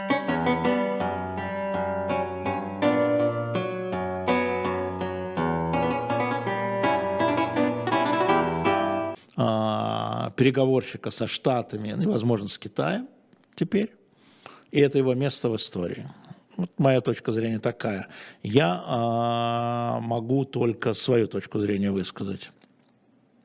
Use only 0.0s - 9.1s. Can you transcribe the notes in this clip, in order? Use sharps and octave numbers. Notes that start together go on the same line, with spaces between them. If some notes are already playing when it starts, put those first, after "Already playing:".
Already playing: G3
C#4
E2 C#4
B3
G3 B3
F#2
G3
F#2
F#3 C#4
G2 C#4
A#2 B3 D4
A#2
F#3
F#2
F#3 B3
F#2
F#3
E2
A#2 C#4
B3
C#4
A#2 C#4
B3
C#4
G3
F#2 C#4 E4
A#2 E4
D4
C#4 E4
A#2 B3 D4
F#4
G3 C#4 E4
D4
E4
F#4
E2 E4 G4
G2 E4 G4